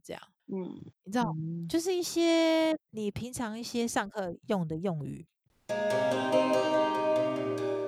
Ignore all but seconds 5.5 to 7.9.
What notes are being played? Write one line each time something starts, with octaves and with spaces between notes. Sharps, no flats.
G#3 A#3
C3 A#3 C#4
C3 C4 D#4
D#3 C4 D#4
C3 D#4 G4
G#3
C3
C3
A#2
A#2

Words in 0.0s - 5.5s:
这样，嗯，你知道，嗯、就是一些你平常一些上课用的用语，